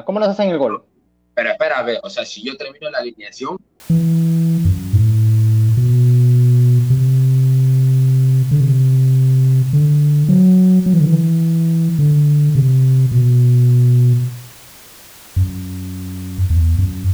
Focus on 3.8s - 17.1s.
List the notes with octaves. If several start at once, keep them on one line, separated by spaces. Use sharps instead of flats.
E3
F#2
A2
B2
C3
D3
C3
D3
F#3
F#3
E3
D3
E3
D3
C3
B2
F#2
E2
F#2